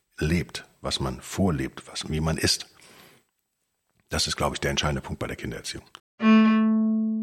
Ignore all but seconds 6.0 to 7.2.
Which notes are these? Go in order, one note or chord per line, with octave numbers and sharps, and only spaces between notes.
A3